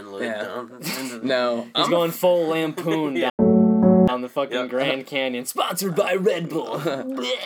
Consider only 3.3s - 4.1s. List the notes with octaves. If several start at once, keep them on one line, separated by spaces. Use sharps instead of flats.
F#3 A3
F#3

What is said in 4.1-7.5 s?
down the fucking Yep. Grand Canyon, sponsored by Red Bull.